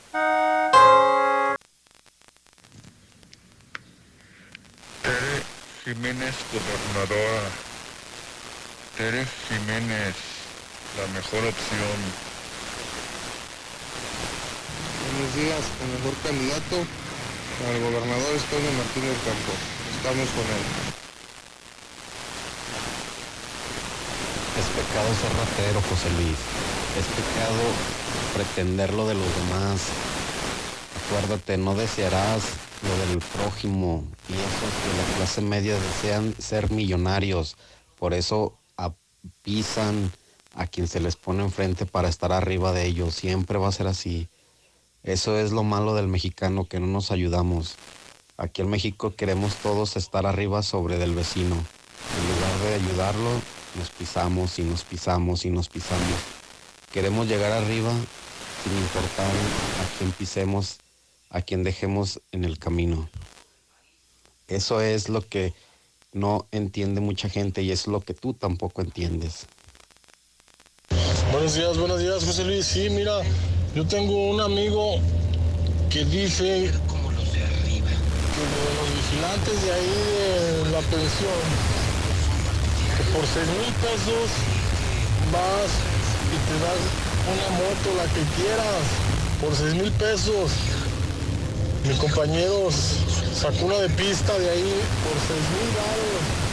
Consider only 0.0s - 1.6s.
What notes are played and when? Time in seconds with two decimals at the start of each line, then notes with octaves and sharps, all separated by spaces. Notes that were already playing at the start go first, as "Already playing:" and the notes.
0.14 D#4 F#5
0.73 C#4 G#4 C5